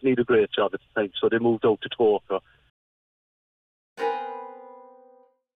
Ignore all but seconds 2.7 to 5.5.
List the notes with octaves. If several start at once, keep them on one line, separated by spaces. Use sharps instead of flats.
B3 C4 A#4 B4 G#5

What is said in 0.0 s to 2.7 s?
He had a great job at the time, so they moved out to Togher.